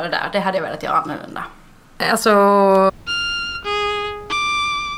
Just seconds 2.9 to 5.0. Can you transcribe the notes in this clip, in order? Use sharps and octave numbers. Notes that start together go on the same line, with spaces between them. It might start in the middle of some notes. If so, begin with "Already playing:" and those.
F6
G#4
D6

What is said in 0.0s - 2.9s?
och det där, det hade jag velat göra annorlunda. Alltså,